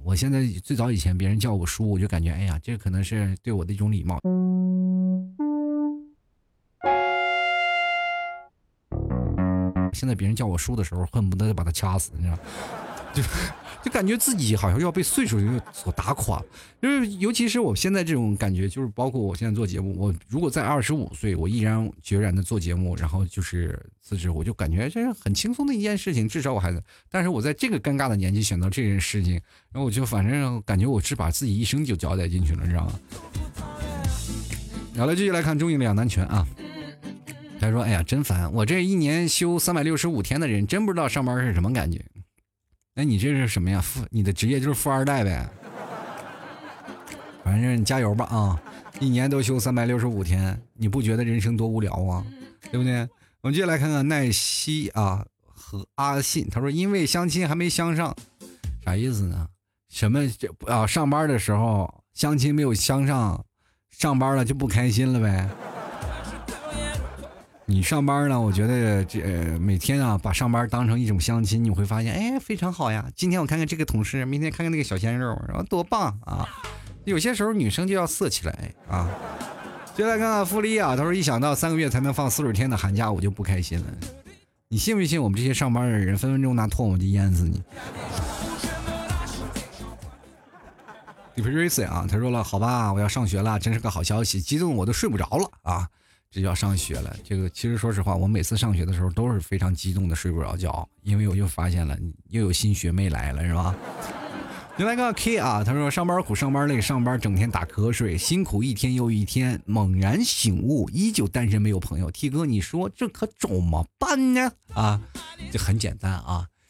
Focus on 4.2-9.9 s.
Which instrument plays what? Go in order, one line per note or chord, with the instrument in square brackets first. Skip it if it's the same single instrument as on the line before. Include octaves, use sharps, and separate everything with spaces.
[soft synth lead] F#3
D4
[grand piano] F#4 C#5 G#5 [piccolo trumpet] F5
[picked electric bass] D1
B1
E1
F#2
F#2